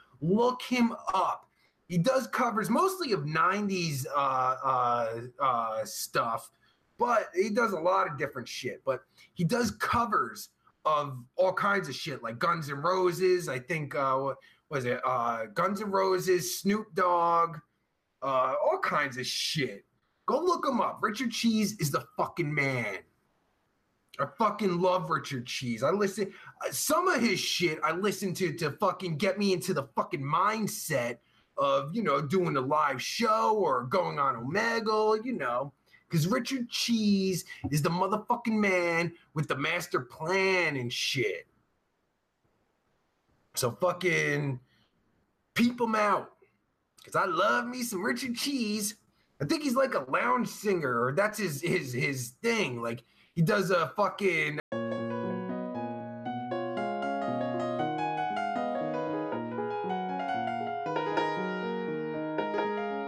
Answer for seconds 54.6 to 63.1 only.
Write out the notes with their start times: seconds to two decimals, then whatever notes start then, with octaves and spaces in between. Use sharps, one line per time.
54.72 A#2 C#5
54.91 C#5
54.98 A#2
55.10 B4
55.23 F#3
55.30 C#5
55.49 B3 D#5
55.74 A#2 G#5
56.00 A#2
56.25 B2 F#5
56.51 F4 C#5
56.77 G#3 F5
57.02 C#4 F5
57.22 D#5
57.28 B2
57.41 C#5
57.54 F4
57.60 D#5
57.79 D#3 F#5
57.98 G#5
58.05 D#4
58.17 F#5
58.30 G#3
58.36 F5
58.55 B3 D#5
58.75 C#5
58.81 D#3
58.94 B4
59.07 D#4
59.13 G#4
59.32 A#2 A#4
59.51 B4
59.58 G#4
59.70 G#5
59.84 F#3
59.89 F#5
60.09 C#4 G#5
60.19 F5
60.28 F#5
60.34 A#2
60.47 F5
60.61 G#4
60.67 F5
60.86 D#3 B4
60.96 A#4
61.06 G#4
61.12 D#4
61.17 A#4
61.37 F#3
61.62 A#3
61.88 D#3
62.14 D#4
62.38 G#3 A#4
62.54 G#4
62.58 A#4
62.64 G#3
62.77 F5
62.90 C#4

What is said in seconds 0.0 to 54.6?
look him up. He does covers mostly of 90s uh, uh, uh, stuff, but he does a lot of different shit. But he does covers of all kinds of shit, like Guns N' Roses. I think, uh, what was it? Uh, Guns N' Roses, Snoop Dogg uh, all kinds of shit. Go look him up. Richard Cheese is the fucking man. I fucking love Richard Cheese. I listen uh, some of his shit. I listen to to fucking get me into the fucking mindset of you know doing a live show or going on Omegle. You know, because Richard Cheese is the motherfucking man with the master plan and shit. So fucking peep him out because I love me some Richard Cheese. I think he's like a lounge singer, or that's his his his thing. Like he does a fucking